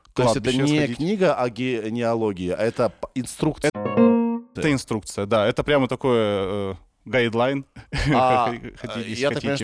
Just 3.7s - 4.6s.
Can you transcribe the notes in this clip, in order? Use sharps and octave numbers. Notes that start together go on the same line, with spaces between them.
G#2
C#5
A#3 C5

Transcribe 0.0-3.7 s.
То есть это не сходить. книга о генеалогии, а это инструкция.